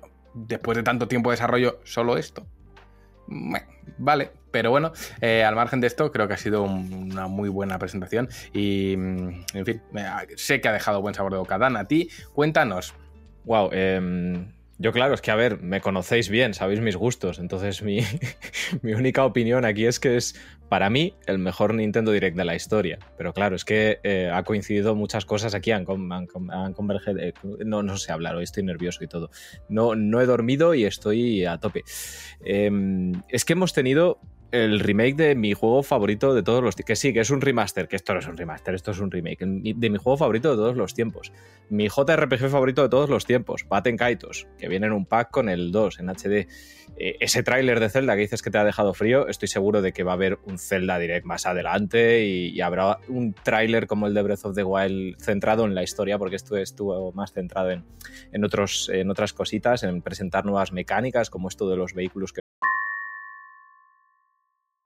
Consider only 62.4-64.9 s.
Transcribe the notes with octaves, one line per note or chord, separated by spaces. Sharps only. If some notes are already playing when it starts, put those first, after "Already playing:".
C6 C#6 A6 A#6